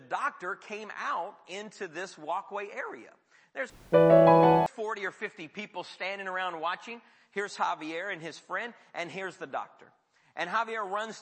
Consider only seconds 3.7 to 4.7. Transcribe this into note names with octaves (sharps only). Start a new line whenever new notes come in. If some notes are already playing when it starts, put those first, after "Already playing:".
E3 B4 D5
C#5 E5
G#5 B5
F#5 A5